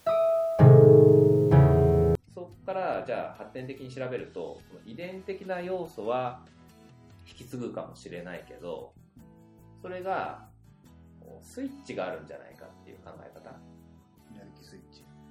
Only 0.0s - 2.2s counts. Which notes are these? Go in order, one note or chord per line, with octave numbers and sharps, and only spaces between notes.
E5 D#6 D7
A2 C3 D#3 G#3
E2 C#3